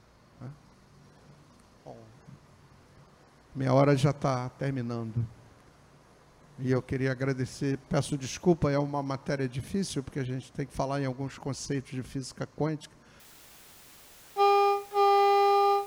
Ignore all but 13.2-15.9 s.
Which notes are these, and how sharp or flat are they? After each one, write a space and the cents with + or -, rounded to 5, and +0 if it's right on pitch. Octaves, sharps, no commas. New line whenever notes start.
G4 +45
G4 +40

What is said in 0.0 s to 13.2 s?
Né? Minha hora já está terminando. E eu queria agradecer, peço desculpa, é uma matéria difícil, porque a gente tem que falar em alguns conceitos de física quântica